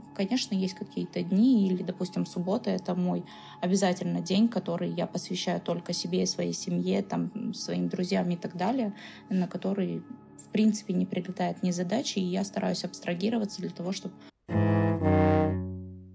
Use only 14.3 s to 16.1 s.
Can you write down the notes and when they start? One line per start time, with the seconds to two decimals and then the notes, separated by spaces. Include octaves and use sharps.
14.49 G#2 E3
15.01 F#2 D#3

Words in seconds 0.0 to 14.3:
конечно, есть какие-то дни, или, допустим, суббота— это мой обязательно день, который я посвящаю только себе и своей семье, там, своим друзьям и так далее, на который принципе не прилетает ни задачи, и я стараюсь абстрагироваться для того, чтобы